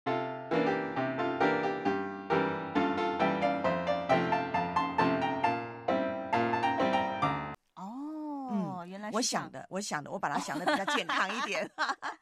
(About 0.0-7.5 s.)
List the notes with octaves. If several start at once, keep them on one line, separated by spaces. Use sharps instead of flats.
C3 F4 A4
E3 A#3 D4
G4
C3 G4
F4 A4
E3 A#3 D4 G4 A#4
G4
G2 G4
E3 G3 G4 A#4
G2 F4 A4
F4 A4
E3 G3 E5 G5
D5 F5
F2 C5 E5
D5 F5
C3 F3 A3 E5 G5
F5 A5
F2 F5 A5
A5 C6
C3 F3 A3 A5 C6
G5 A#5
A#2 F5 A5
G3 C4 E4
A#2 F5 A5
A5
G5 A#5
G3 C4 E4
G5 A#5
D2 A#5 D6